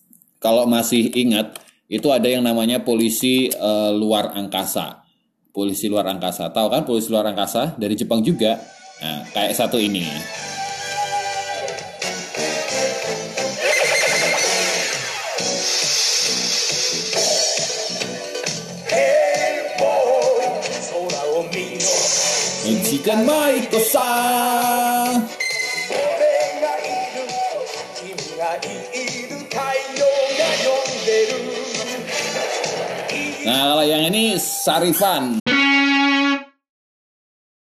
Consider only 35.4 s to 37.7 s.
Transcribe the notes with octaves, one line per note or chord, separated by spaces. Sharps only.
B3
C#4